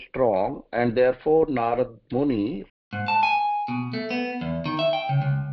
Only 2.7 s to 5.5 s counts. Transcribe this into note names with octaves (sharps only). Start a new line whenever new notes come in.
G#2
A5
G#5
B2
A3
B3
E2
D#3
E5
G5
C#3
C#2